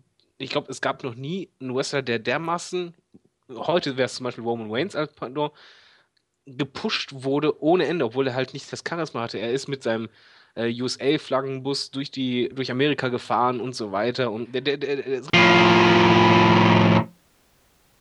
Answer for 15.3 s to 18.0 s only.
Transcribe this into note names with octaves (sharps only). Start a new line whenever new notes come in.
A2 F3